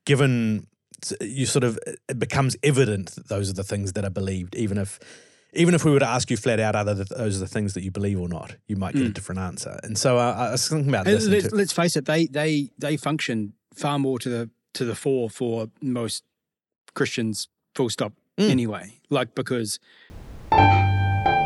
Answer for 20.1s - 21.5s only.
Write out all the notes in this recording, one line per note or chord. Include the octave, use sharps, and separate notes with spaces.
A5
G2 G5
G5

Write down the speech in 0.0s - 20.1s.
given you sort of it becomes evident that those are the things that are believed, even if even if we were to ask you flat out, are th- those are the things that you believe or not, you might get a Mm. different answer. And so uh, I was thinking about this. let's, let's face it, they they they function far more to the to the fore for most Christians. Full stop. Mm. Anyway, like because